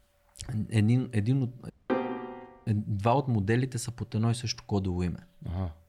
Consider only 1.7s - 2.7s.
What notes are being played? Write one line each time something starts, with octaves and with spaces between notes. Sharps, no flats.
B2 A#3 C4 G4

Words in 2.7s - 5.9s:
два от моделите са под едно и също кодово име. Ага.